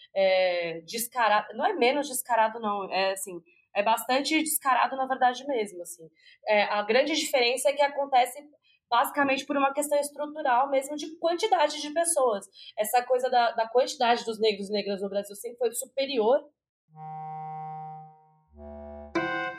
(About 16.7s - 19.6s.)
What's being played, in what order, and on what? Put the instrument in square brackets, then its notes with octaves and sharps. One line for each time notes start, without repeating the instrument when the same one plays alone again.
[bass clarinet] D#3
D2
[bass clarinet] D#3 [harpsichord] E4 [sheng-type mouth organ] C5 F#5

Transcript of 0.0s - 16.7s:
é, descarado. Não é menos descarado, não. É assim, é bastante descarado na verdade mesmo. Assim. É, a grande diferença é que acontece basicamente por uma questão estrutural mesmo de quantidade de pessoas. Essa coisa da, da quantidade dos negros e negras no Brasil sempre foi superior